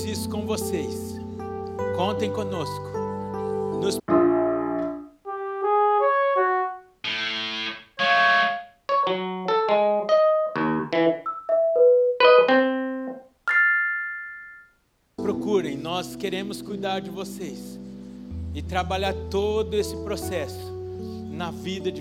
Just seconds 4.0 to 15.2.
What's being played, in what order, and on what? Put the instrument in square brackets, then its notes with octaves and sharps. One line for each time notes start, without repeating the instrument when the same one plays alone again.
[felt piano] A#1 F4 D#6 E6
[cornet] G4
G#4
C#5
F#4
[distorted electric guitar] A2
[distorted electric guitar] G#3 A3 [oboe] C#5 [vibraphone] F5
[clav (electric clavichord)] C#5
F#3
A4
G#3
D#5
D#2
E3
[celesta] E6
E5
B4
[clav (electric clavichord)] B4 D#5
C4
[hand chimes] F6 A6 C7